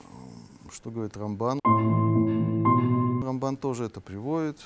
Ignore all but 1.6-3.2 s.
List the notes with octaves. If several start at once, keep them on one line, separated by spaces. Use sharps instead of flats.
A2 C6
E3
A2
E3
B2 C6